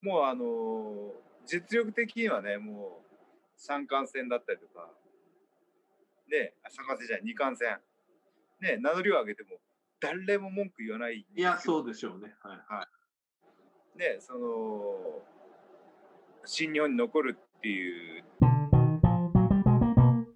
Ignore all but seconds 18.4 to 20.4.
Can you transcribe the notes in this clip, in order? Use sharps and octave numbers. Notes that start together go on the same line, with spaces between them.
B2 D3
B2 D#3
A#2 F3
A#2 F#3
G3
B2 G#3
A#3
B2 A#3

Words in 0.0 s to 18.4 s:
もうあのー実力的にはね、もう三冠戦だったりとか、ね、あ三冠戦じゃない、二冠戦。ね、名乗りを上げても、誰も文句言わない。いや、そうでしょうね。はい。ね、その、新日本に残るっていう